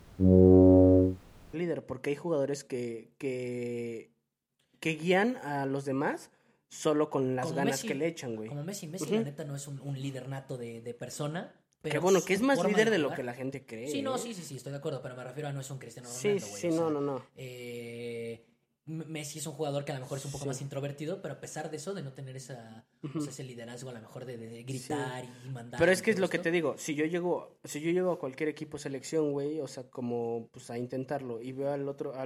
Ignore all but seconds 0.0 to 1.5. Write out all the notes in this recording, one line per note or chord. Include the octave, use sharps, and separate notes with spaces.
F#2